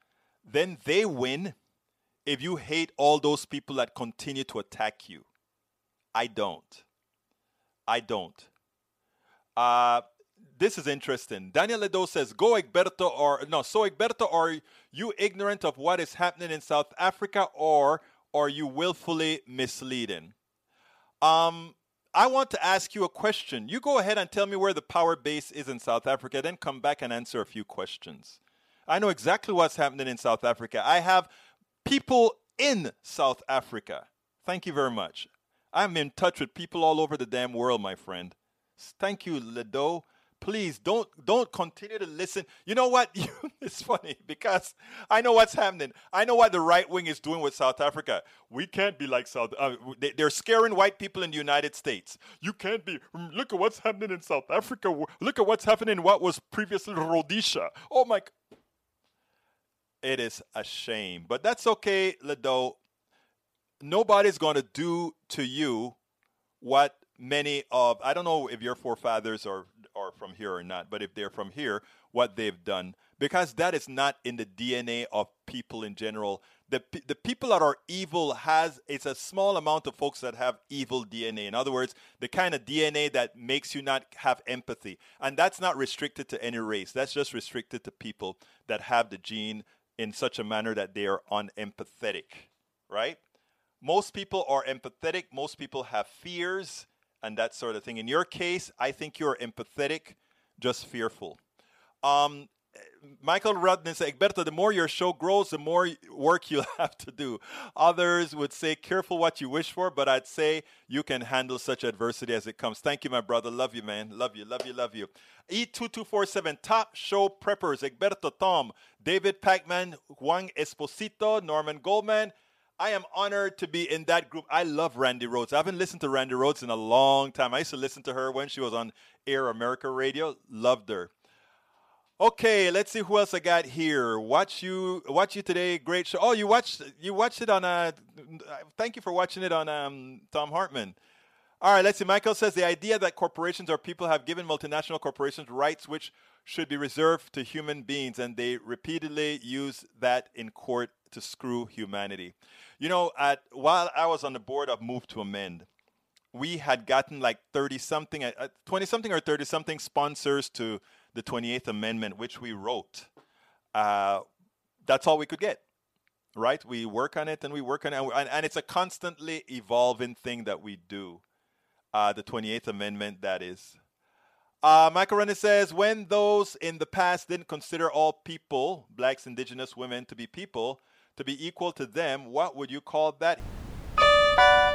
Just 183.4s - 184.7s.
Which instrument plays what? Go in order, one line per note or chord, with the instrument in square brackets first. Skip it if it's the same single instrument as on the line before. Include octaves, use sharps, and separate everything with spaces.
[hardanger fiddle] D5 [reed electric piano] D#6
[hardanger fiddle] D5 [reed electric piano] F#5 B5 F#6